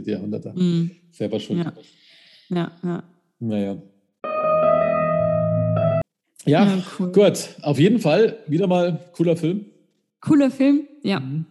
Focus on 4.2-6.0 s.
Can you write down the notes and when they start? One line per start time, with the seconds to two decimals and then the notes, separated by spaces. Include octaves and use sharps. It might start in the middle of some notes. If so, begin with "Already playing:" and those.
4.24 B3 D#5
4.43 E3 D#5
4.62 B3 E5
4.81 G#3 D#5
5.01 E3
5.19 A2
5.39 E3
5.57 B3
5.76 D#3 E5